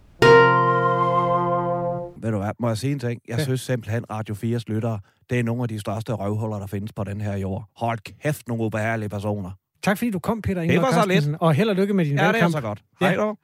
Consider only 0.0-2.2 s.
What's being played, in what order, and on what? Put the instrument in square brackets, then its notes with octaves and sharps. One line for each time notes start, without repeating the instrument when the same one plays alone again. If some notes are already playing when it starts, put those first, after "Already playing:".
[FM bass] C3 [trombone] F3 [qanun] A#4 [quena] C6